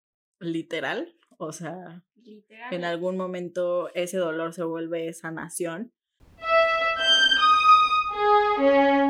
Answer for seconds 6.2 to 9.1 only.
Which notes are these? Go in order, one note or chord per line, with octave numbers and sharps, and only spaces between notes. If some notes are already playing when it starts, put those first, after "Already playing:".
E5
G6
D#6
G#4
C#4